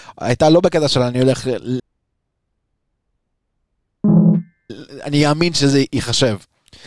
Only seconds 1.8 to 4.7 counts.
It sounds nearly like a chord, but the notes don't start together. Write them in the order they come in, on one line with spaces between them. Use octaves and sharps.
G#3 E3 F3